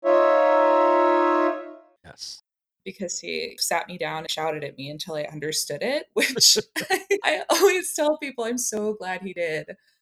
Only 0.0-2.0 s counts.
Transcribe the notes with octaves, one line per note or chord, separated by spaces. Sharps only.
D#4 F4 C#5 E5